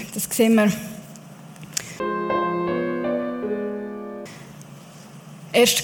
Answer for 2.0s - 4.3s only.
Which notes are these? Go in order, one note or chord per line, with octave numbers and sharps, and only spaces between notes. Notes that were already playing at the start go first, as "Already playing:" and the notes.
Already playing: F3 G#3 C5
F3 C5
B3 C#5
B3 D5
G#3